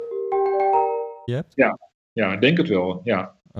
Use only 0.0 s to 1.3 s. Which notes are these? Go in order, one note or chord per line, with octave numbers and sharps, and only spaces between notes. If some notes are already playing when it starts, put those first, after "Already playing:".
Already playing: A#4
G4
G4 G5
G5
D5
G5
A#4 A#5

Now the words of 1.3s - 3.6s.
je hebt. Ja, ja denk het wel, ja. Oké.